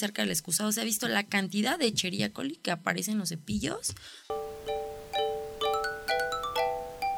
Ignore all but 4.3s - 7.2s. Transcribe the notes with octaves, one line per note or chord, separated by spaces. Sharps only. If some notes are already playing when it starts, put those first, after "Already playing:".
Already playing: A4 D5 G5 D6
A4 D5 G5
A4 D5 G5
A4 D5 G5 D6
E6
F#6
B4 E5 G5 F#6
F#6
E6
D6
B4 E5 G5 A5
G5